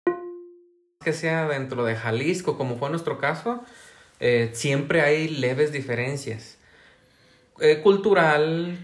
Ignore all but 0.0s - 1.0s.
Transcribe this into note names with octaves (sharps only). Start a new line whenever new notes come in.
F4